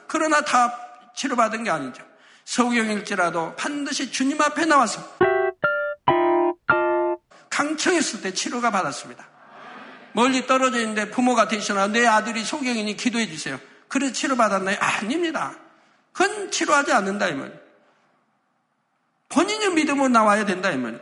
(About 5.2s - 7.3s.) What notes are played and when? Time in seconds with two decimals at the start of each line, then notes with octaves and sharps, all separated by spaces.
5.21 F#4 G4 E5
5.64 D5 F6
6.08 D#4 F4 E5 G5 B5
6.70 F4 D#5 A5 D6 F6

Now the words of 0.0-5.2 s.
그러나 다 치료받은 게 아니죠. 소경일지라도 반드시 주님 앞에 나와서